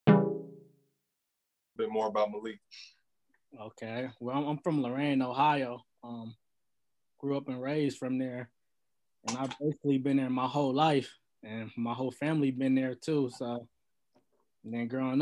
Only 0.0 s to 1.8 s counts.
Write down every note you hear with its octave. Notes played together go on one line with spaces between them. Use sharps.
C#3 E3 G3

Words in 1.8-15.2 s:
bit more about Malik. Okay, well, I'm from Lorain, Ohio. Um, grew up and raised from there, and I've basically been there my whole life, and my whole family been there too. So, and then growing